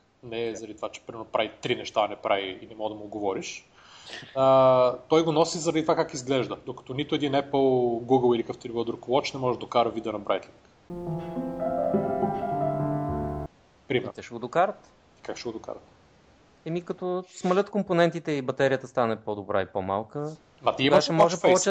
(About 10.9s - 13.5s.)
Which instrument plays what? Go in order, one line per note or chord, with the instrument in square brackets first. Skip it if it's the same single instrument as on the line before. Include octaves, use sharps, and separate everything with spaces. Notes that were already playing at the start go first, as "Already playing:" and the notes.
Already playing: [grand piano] F3
E3
C4
[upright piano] E5
[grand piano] C4 [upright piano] F5
[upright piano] D5
E5
[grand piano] G3
[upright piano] F5
[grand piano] G3 [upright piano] G5
[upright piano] F5
[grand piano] D3
[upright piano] E5
[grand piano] D3
D2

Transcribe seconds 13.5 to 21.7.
Пример. Те ще го докарат. Как ще го докарат? Еми като смалят компонентите и батерията стане по-добра и по-малка, Ма ти имаш може повече